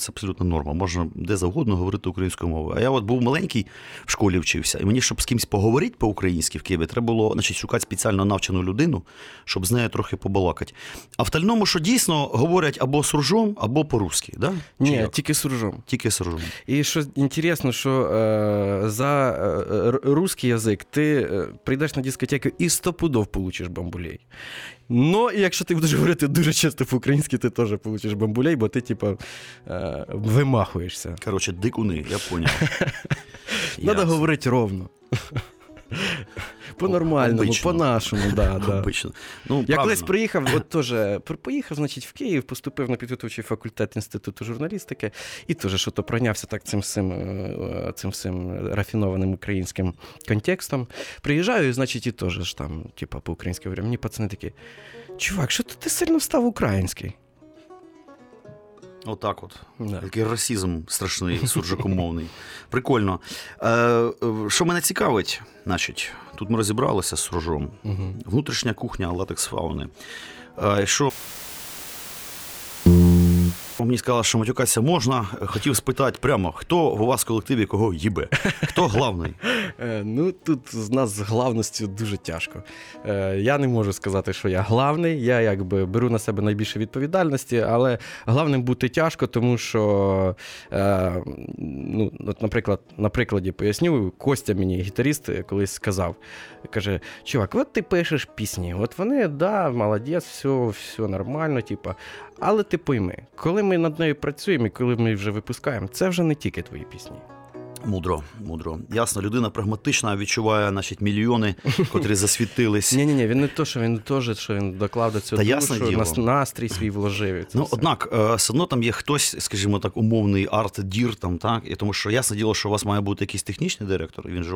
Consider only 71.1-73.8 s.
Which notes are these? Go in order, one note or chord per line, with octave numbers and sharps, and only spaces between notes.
F2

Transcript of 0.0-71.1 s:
це абсолютно норма. Можна де завгодно говорити українською мовою. А я от був маленький в школі вчився, і мені, щоб з кимось поговорити по-українськи в Києві, треба було значить, шукати спеціально навчену людину, щоб з нею трохи побалакати. А в тальному, що дійсно говорять або суржом, або по-русски, да? Ні, як? тільки суржом. тільки суржом. І що інтересно, що е, за е, р- русский язик ти е, прийдеш на дискотеку і стопудов получиш бамбулей. Ну, якщо ти будеш говорити дуже часто по-українськи, ти теж получиш бамбулей, бо ти, типа, е, вимахуєшся. Коротше, дикуни, я поняв. Треба Ясно. говорити ровно. По-нормальному, по-нашому, да, да. Обично. Ну, Я колись приїхав, от теж поїхав, значить, в Київ, поступив на підготовчий факультет інституту журналістики, і теж що то пройнявся так цим всім, е, цим всім рафінованим українським контекстом. Приїжджаю, і, значить, і теж там, типа, по-українськи говорю. Мені пацани такі, чувак, що ти сильно став український? Отак от. Да. Такий расізм страшний, суржикомовний. Прикольно. Е, е, що мене цікавить, значить, тут ми розібралися з суржом. Внутрішня кухня латекс фауни. Якщо